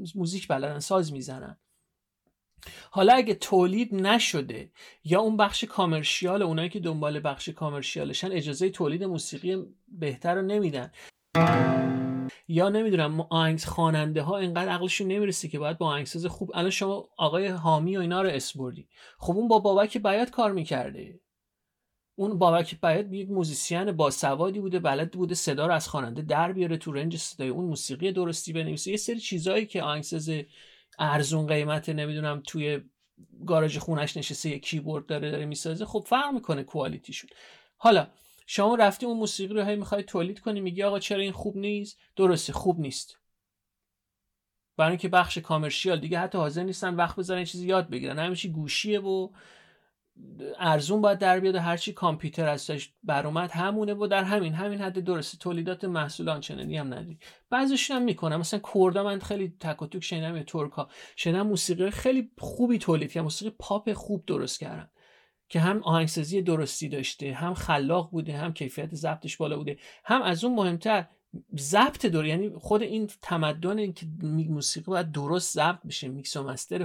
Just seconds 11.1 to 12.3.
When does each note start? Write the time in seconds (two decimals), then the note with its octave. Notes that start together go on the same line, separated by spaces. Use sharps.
11.35 E3
11.41 F3
11.47 A#2
11.53 C3